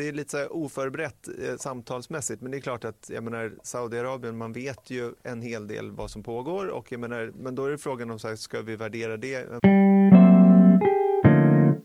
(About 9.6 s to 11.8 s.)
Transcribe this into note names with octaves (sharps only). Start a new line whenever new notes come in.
G3
F#3 G3 A#3 C4 C5 E5
G4 G#4
D3 F3 A3 A#3 C#4 D#4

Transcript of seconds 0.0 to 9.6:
Det är lite så oförberett eh, samtalsmässigt. Men det är klart att jag menar, Saudiarabien, man vet ju en hel del vad som pågår. Och jag menar, men då är det frågan om så här, ska vi värdera det